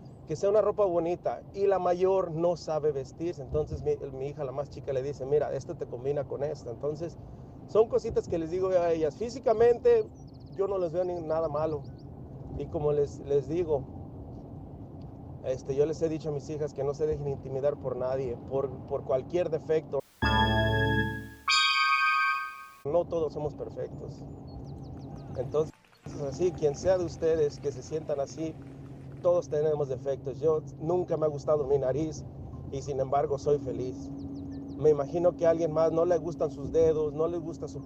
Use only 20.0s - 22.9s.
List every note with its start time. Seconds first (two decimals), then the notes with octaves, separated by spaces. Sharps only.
20.22 C#2 A2 A5 G#6
21.48 C#6 D#6 G6 D7 D#7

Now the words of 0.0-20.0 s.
que sea una ropa bonita. Y la mayor no sabe vestirse, entonces mi, hija, la más chica, le dice, mira, esto te combina con esta. Entonces, son cositas que les digo a ellas. Físicamente, yo no les veo nada malo. Y como les, les digo, este, yo les he dicho a mis hijas que no se dejen intimidar por nadie, por, por cualquier defecto.